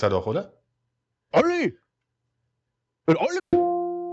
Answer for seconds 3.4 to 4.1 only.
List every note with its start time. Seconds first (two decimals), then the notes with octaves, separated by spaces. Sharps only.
3.53 F4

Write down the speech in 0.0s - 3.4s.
äh, er doch, oder? Olli! Olli